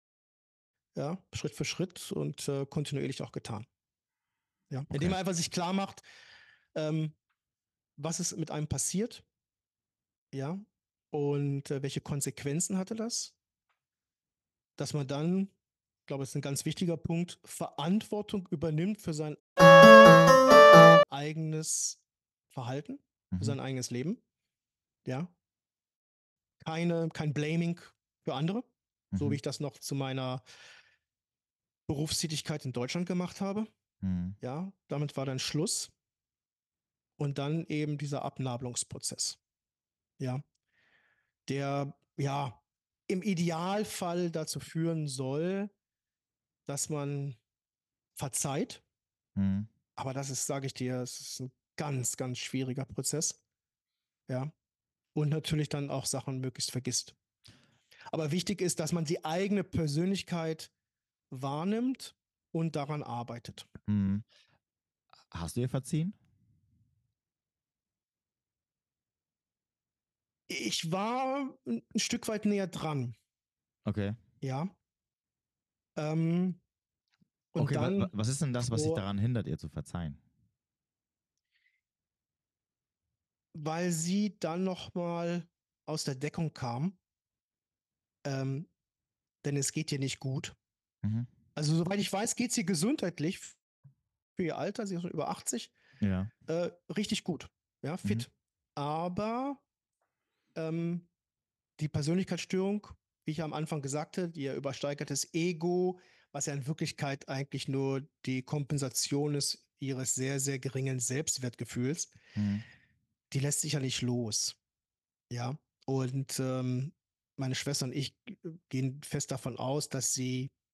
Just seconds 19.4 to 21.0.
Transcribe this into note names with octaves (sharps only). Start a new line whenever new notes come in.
E3 C#5
A3
E3
C4
A3 D5
E3